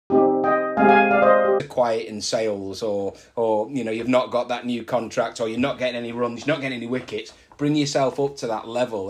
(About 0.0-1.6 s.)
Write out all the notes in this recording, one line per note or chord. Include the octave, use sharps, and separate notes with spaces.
C4 D#4 G4
D#5 G5
G#3 C4 G4 F5 G#5
F5 G#5
D5 F5
C5 D#5
G4